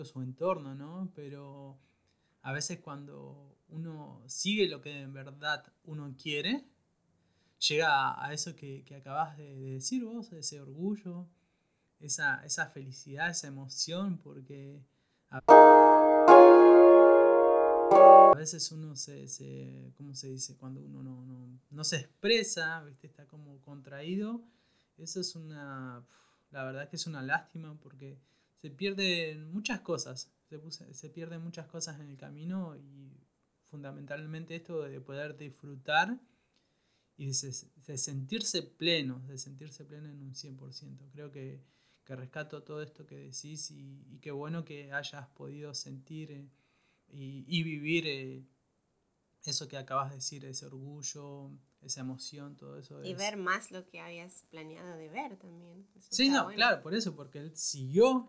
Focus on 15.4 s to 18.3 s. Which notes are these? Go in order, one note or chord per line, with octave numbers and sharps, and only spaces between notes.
A#3 D#4 G#4
F4 G#4 C#5 G#5
G3 C#5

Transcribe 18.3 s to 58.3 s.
veces uno se, se ¿cómo se dice? Cuando uno no, no, no se expresa, ¿viste? está como contraído, eso es una la verdad que es una lástima porque se pierden muchas cosas. Se, pierden muchas cosas en el camino y fundamentalmente esto de poder disfrutar y de, sentirse pleno, de sentirse pleno en un 100%. Creo que, que rescato todo esto que decís y, qué bueno que hayas podido sentir eh, y, vivir eh, eso que acabas de decir, ese orgullo, esa emoción, todo eso. Y ver más lo que habías planeado de ver también. sí, no, claro, por eso, porque él siguió